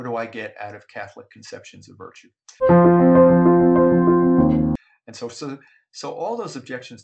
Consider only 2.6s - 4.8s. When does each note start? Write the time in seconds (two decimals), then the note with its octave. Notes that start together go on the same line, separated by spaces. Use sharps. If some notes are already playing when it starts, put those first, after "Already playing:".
Already playing: C5
2.69 F3
2.85 F4
2.99 C4
3.15 C5
3.30 F3
3.46 F4
3.60 C4
3.76 C5
3.92 F3
4.07 F4
4.22 C4
4.38 D#2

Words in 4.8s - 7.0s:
And so so so all those objections